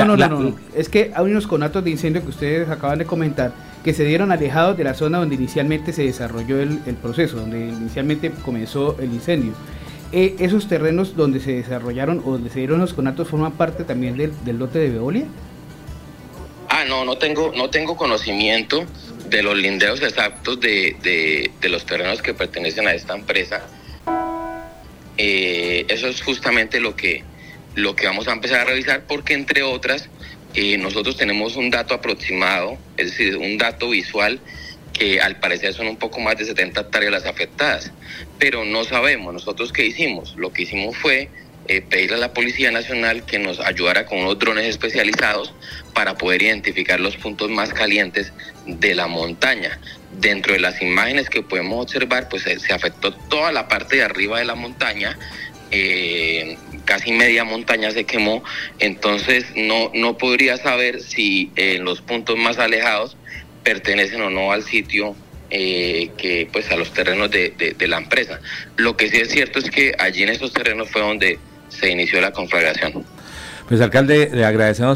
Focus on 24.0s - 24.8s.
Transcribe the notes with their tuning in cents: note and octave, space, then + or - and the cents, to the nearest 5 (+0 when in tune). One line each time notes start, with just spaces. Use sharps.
E4 +0 D#5 +0 F#5 +5